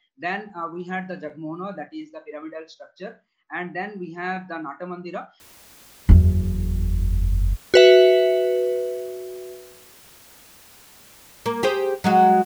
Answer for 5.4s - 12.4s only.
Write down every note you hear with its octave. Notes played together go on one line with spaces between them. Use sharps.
F#1 E2
F#4 B4 E5
A#3
G4 G#4 C5
F#3 G#3 F#4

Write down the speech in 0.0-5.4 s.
Then uh, we had the Jagmona, that is the pyramidal structure. And then we have the Natamandira.